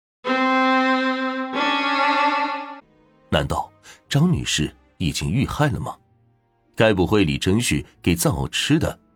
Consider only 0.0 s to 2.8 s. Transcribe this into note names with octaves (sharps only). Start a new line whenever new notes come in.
C4
C#4 D4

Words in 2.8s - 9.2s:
难道张女士？已经遇害了吗？该不会李真旭给藏獒吃的